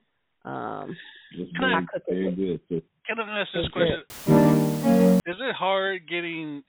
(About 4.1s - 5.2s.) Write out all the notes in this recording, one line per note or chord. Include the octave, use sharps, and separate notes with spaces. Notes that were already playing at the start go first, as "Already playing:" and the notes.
D#3 G3 A#3 D4
F#3 A#3 C#4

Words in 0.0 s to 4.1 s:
um, It's I very, cook it very with- good. too. Can I ask this question?